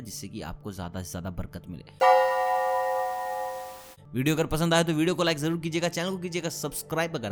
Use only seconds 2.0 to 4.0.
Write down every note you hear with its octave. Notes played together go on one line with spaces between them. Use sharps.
C5 F#5 G#5 B5 D6 A#6